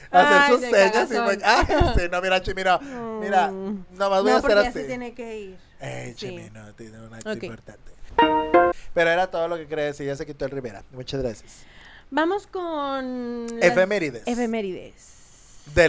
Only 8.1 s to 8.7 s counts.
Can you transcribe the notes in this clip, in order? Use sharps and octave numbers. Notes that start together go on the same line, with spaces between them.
D#4 A#4 A#5
F4 C5